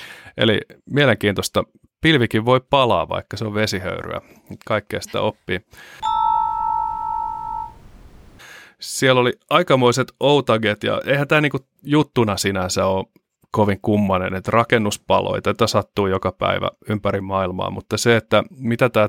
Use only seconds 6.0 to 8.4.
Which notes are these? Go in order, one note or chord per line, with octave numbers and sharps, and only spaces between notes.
A5 A#5 E6